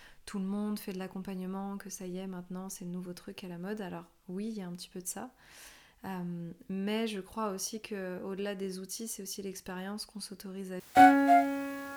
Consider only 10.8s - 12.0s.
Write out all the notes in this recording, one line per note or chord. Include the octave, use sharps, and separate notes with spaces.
C#4 F#5
F5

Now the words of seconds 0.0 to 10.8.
tout le monde fait de l'accompagnement, que ça y est, maintenant c'est le nouveau truc à la mode. Alors oui, il y a un petit peu de ça. Euh, mais je crois aussi que au-delà des outils, c'est aussi l'expérience qu'on s'autorise à